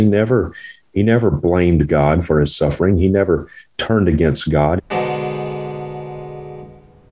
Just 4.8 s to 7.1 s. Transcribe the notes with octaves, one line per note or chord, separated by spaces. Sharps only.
G#2 B2 D3 G#3